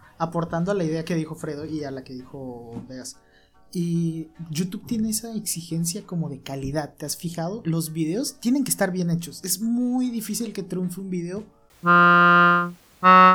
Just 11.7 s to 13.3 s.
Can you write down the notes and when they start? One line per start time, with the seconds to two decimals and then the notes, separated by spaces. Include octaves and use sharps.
11.85 F3
13.04 F#3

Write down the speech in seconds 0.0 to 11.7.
Aportando a la idea que dijo Fredo y a la que dijo Vegas. Y YouTube tiene esa exigencia como de calidad. ¿Te has fijado? Los videos tienen que estar bien hechos. Es muy difícil que triunfe un video